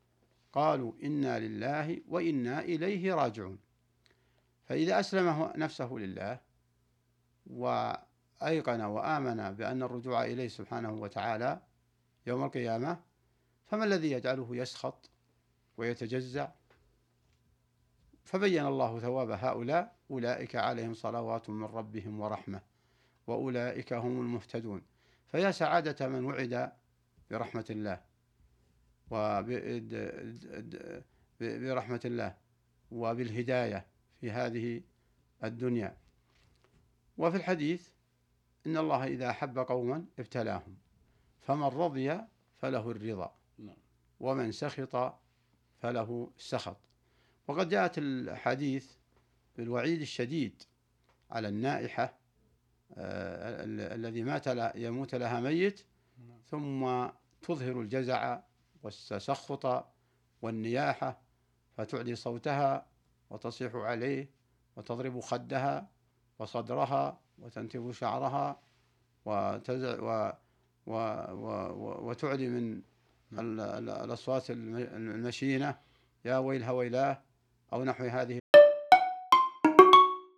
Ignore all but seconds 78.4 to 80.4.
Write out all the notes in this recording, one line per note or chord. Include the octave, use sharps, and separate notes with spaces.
D5
F#5
C6
D#4
F#4
C#6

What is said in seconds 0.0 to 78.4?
قالوا إنا لله وإنا إليه راجعون. فإذا أسلم نفسه لله وأيقن وآمن بأن الرجوع إليه سبحانه وتعالى يوم القيامة فما الذي يجعله يسخط؟ ويتجزع. فبين الله ثواب هؤلاء أولئك عليهم صلوات من ربهم ورحمة وأولئك هم المهتدون. فيا سعادة من وعد برحمة الله وبرحمة الله وبالهداية في هذه الدنيا. وفي الحديث إن الله إذا أحب قوما ابتلاهم فمن رضي فله الرضا نعم. ومن سخط فله السخط وقد جاءت الحديث بالوعيد الشديد على النائحة آه الذي مات يموت لها ميت نعم. ثم تظهر الجزع والتسخط والنياحة فتعلي صوتها وتصيح عليه وتضرب خدها وصدرها وتنتف شعرها وتزع و و و وتعلي من الأصوات المشينة يا ويلها ويلاه أو نحو هذه